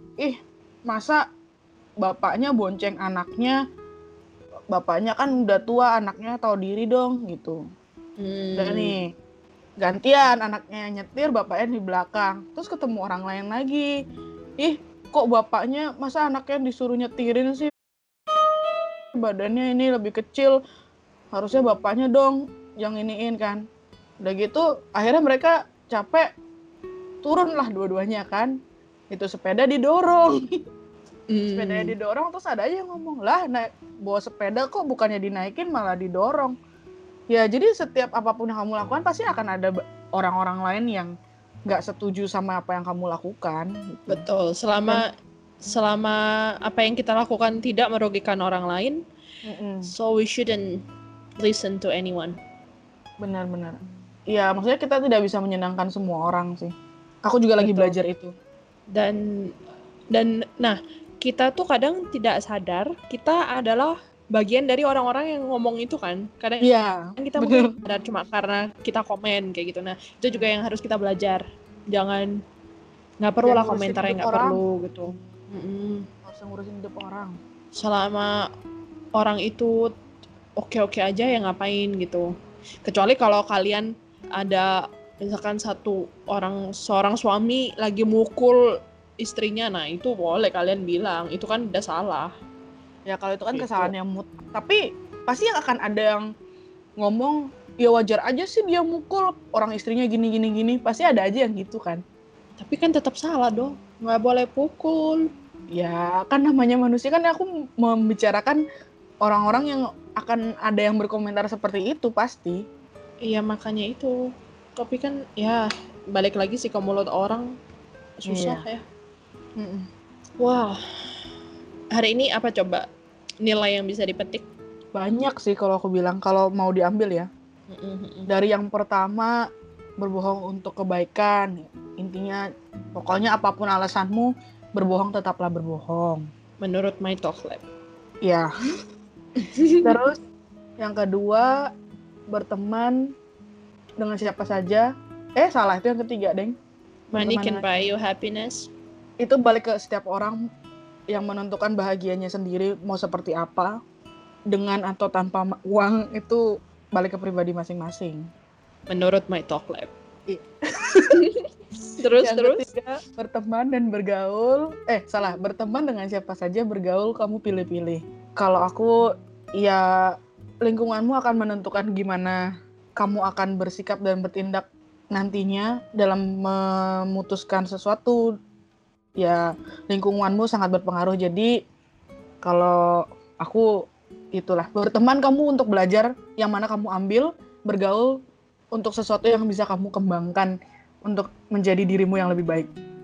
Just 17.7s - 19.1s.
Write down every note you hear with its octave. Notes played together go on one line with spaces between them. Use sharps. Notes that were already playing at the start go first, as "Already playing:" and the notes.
D#5
E5